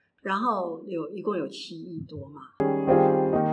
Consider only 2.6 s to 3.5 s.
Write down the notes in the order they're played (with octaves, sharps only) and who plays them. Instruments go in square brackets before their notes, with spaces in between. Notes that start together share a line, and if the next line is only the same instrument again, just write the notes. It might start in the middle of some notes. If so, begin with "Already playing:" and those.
Already playing: [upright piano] D#3 G3 C#4 G#4
D#3 G3 C4 F4 G#4
D#3 A#3 D#4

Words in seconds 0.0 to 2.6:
然后有一共有七亿多嘛，